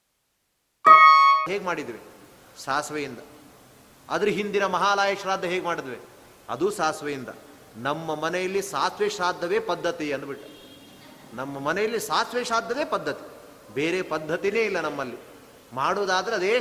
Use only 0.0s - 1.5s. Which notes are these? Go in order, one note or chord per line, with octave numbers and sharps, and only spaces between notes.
D#5 C#6